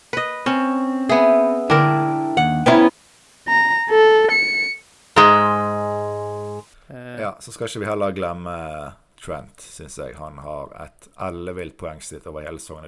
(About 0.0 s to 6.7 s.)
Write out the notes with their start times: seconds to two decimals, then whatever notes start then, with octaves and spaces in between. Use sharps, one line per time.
0.13 B4 D#5
0.46 C4 C#4
1.09 B3 G#4 E5 B5
1.70 D3 D4 E4 A#4 G5 A5
2.37 D#2 F#5
2.66 B3 C#4 E4 C#5 G5 A#5 F6 A6
3.49 A#5
3.90 A4
4.32 C#7
5.16 G#2 G#3